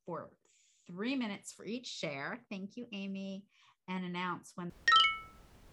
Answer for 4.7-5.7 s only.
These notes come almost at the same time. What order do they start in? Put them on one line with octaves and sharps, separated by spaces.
A#6 E6 G7 F#7 C#7